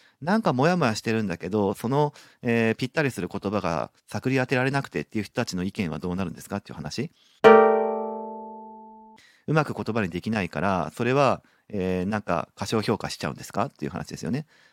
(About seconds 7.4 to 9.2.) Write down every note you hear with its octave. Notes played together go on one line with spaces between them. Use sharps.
A3 G4 A#4 D5